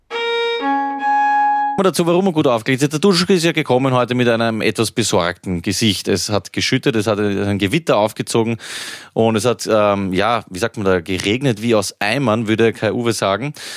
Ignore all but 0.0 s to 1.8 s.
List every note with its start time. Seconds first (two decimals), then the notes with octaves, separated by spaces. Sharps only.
0.11 A#4
0.62 C#4
0.99 C#4 G#5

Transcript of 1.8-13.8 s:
wir dazu, warum er gut aufgelegt ist. Der Duschko ist ja gekommen heute mit einem etwas besorgten Gesicht. Es hat geschüttet, es hat ein Gewitter aufgezogen und es hat, ähm, ja, wie sagt man da, geregnet wie aus Eimern, würde Kai Uwe sagen.